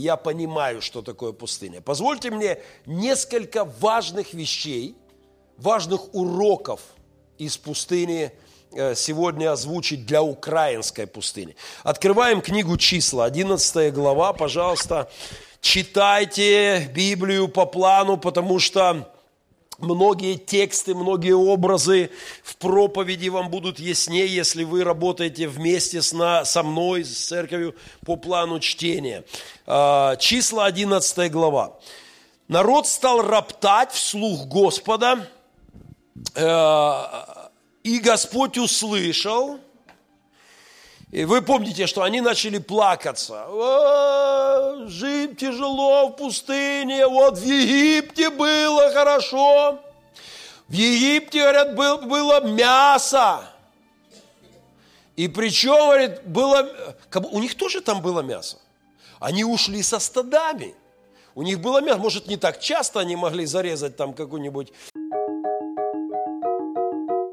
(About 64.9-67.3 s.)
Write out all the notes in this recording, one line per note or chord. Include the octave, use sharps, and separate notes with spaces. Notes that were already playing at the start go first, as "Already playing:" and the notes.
D#4
G#4 D#5 F#5
D#4
G#4 D#5 F#5
D#4
G#4 D#5 F#5
D#4
G#4 D#5 F#5
D#4
F#4 A#4 F5
D#4
F#4 A#4 F5
D#4
F#4 A#4 F5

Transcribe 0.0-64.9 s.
Я понимаю, что такое пустыня. Позвольте мне несколько важных вещей, важных уроков из пустыни э, сегодня озвучить для украинской пустыни. Открываем книгу числа, 11 глава, пожалуйста. Читайте Библию по плану, потому что многие тексты, многие образы в проповеди вам будут яснее, если вы работаете вместе с, на, со мной, с церковью по плану чтения. А, числа 11 глава. Народ стал роптать вслух Господа, э, и Господь услышал– и вы помните, что они начали плакаться. О, жить тяжело в пустыне, вот в Египте было хорошо. В Египте, говорят, был, было мясо. И причем, говорит, было... У них тоже там было мясо. Они ушли со стадами. У них было мясо, может, не так часто они могли зарезать там какую-нибудь,